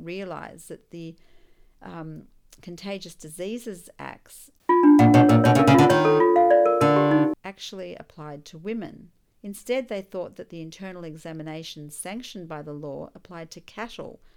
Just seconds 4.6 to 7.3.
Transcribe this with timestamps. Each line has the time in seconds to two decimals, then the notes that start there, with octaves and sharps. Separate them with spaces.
4.69 F4
4.83 D4
4.99 A#2 F#5
5.14 B2 C#5
5.29 A#2 A#4
5.44 B2 C#5
5.55 C#3
5.59 A#4
5.67 C#3
5.74 D3 F4
5.89 D#3 C#5
6.05 A4
6.20 F4
6.36 F5
6.50 D5
6.66 A#4
6.81 D3 A#4
6.96 G4
7.11 D#4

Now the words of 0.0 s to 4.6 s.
realise that the um, Contagious Diseases Acts